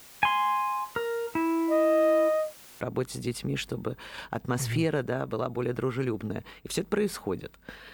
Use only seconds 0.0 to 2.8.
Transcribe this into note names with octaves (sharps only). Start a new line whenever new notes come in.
G#5 C6
A#4
E4
D#5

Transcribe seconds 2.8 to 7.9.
работе с детьми, чтобы атмосфера да, была более дружелюбная. И все это происходит.